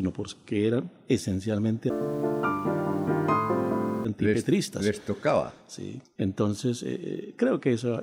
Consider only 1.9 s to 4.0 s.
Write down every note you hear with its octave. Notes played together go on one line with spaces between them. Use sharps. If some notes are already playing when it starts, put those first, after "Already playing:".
Already playing: A3 D4 F4
D3
A3 D4 F4
G2 D6 F6
D#3 G3 D4 F4
G2
D#3 G3 D4 F4
A2 C6 D#6
G3 C4 F4
A2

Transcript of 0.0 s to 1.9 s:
sino porque eran esencialmente